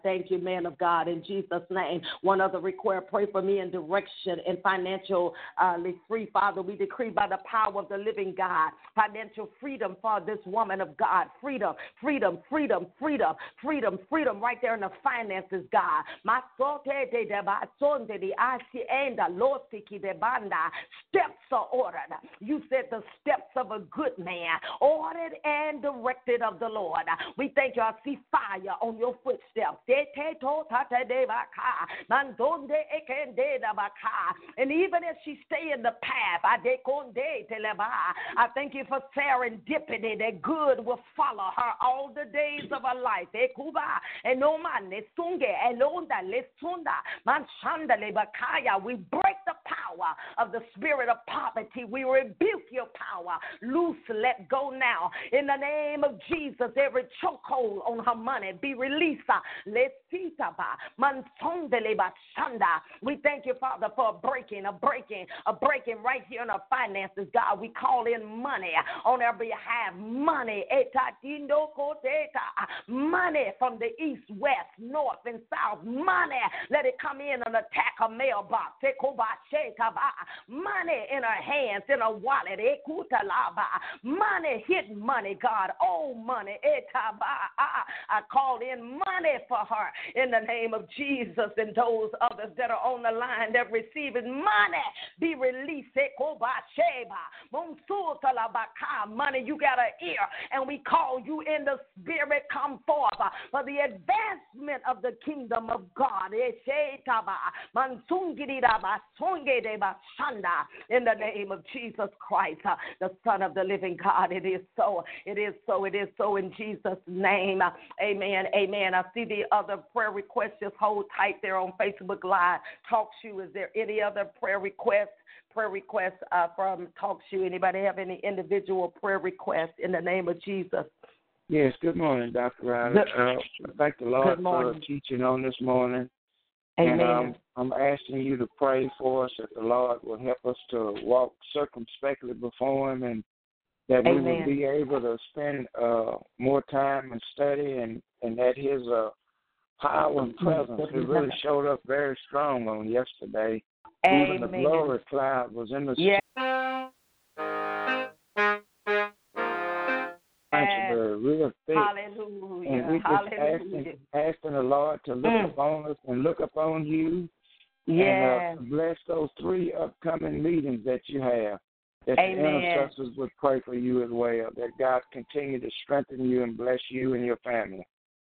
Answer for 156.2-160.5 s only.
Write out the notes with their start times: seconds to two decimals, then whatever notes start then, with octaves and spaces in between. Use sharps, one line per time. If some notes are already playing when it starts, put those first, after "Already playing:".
156.37 C4
157.37 G#2 D#3
157.87 C4
158.37 G#3
158.87 G#3
159.36 G#2 F3 A#3
159.86 C4